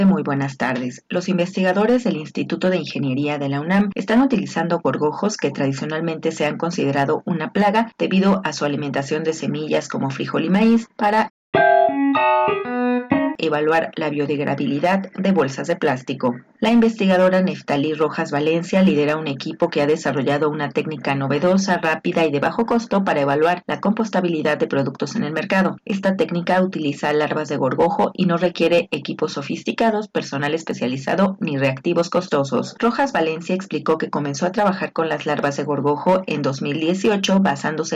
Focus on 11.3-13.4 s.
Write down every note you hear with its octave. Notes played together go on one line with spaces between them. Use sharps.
G4 E5 F5 G#5 G6
C#4
F#4 D#5 A5 D#6
G4 G#4
B3
C#4 D#4 D#5